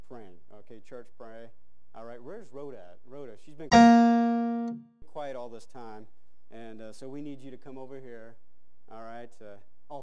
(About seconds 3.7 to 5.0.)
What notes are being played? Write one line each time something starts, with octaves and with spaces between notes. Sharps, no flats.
A#3 A#5